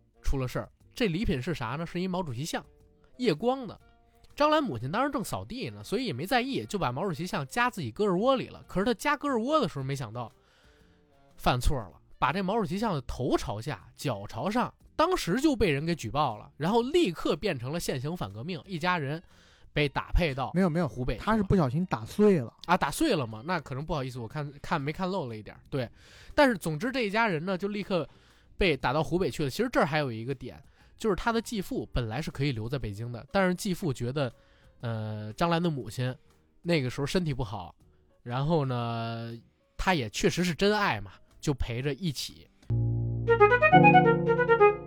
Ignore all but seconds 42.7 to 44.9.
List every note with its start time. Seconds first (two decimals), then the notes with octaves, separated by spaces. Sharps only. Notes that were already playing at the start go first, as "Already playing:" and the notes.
Already playing: A#1 A#2
43.28 A#4
43.40 G#4
43.50 B4
43.61 D#5
43.72 D3 F3 B3 F#5
43.83 G#5
43.93 F#5
44.04 A#4
44.26 A#4
44.37 B4
44.48 A#4
44.59 G#4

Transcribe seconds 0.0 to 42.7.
出了事儿，这礼品是啥呢？是一毛主席像，夜光的。张兰母亲当时正扫地呢，所以也没在意，就把毛主席像夹自己胳肢窝里了。可是他夹胳肢窝的时候，没想到犯错了，把这毛主席像的头朝下，脚朝上，当时就被人给举报了，然后立刻变成了现行反革命，一家人被打配到没有没有，湖北。他是不小心打碎了。啊，打碎了吗？那可能不好意思，我看看没看漏了一点儿。对，但是总之这一家人呢，就立刻被打到湖北去了。其实这儿还有一个点，就是他的继父本来是可以留在北京的，但是继父觉得，呃，张兰的母亲那个时候身体不好，然后呢，他也确实是真爱嘛，就陪着一起